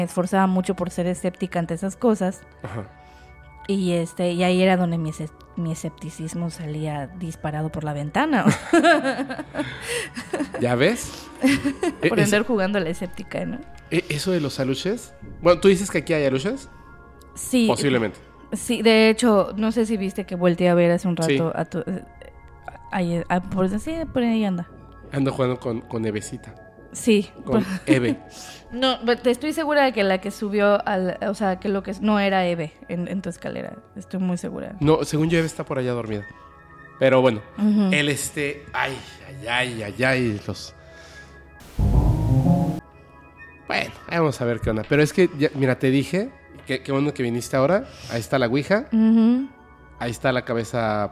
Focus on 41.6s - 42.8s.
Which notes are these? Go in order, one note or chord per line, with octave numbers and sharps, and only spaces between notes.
G1 C#2
A#1 B2 D#3 D4
A1 A2 D#3
C3
E3 F3 C#4
D#3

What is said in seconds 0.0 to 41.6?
esforzaba mucho por ser escéptica ante esas cosas. Ajá. Y este, y ahí era donde mi, mi escepticismo salía disparado por la ventana. ¿Ya ves? E- por andar jugando a la escéptica, ¿no? e- eso de los aluches. Bueno, ¿tú dices que aquí hay aluches? Sí. Posiblemente. Sí, de hecho, no sé si viste que volteé a ver hace un rato Sí. a tu. eh, ahí, ah, por, sí, por ahí anda. Ando jugando con, con Evecita. Sí. Con Eve. no, pero te estoy segura de que la que subió al. O sea, que lo que no era Eve en, en tu escalera. Estoy muy segura. No, según yo, Eve está por allá dormida. Pero bueno, Ujú. él este. Ay, ay, ay, ay, ay. Los.